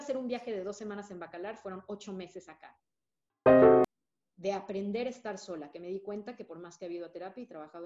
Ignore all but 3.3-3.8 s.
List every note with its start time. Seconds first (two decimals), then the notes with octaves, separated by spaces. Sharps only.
3.46 C3 C5 D#5
3.62 F#4 A4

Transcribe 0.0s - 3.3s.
a ser un viaje de dos semanas en Bacalar, fueron ocho meses acá.